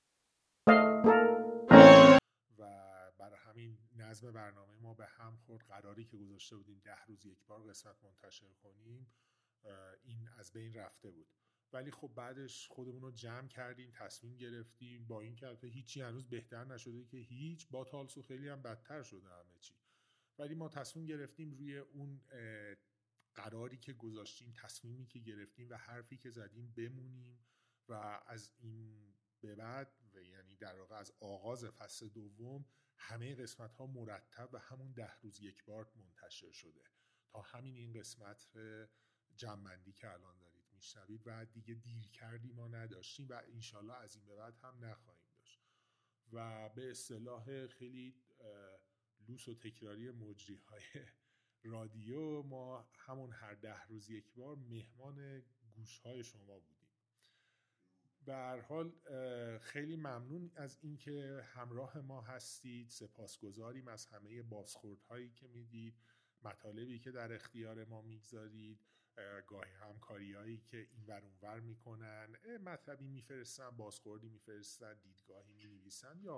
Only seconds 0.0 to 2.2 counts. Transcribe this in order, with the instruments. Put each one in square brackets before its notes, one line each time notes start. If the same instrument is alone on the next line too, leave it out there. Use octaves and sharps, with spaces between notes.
[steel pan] A3 D#5 F5
A#3 A4 A#4
[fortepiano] A1 C#4 [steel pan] A3 A#3 A#5 [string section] C4 C#5